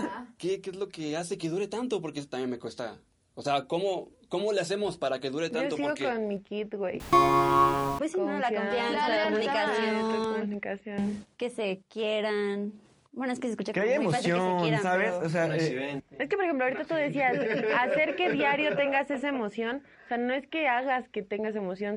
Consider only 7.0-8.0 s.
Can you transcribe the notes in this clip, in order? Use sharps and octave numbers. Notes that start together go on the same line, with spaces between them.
C#3 F4 C#6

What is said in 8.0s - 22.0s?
Pues no, la confianza, la comunicación. comunicación. Que se quieran. Bueno, es que se escucha que como haya muy fácil que se emoción, quieran, ¿sabes? pero- O sea, eh. Es que, por ejemplo, ahorita tú decías, hacer que diario tengas esa emoción, o sea, no es que hagas que tengas emoción,